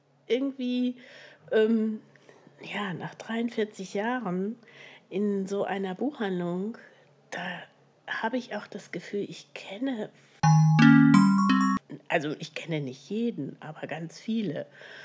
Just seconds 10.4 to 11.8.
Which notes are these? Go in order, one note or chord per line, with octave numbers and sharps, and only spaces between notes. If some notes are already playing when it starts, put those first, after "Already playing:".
D#3 G#5
A#3 C#4
G3 C6
C#6
C4
C#6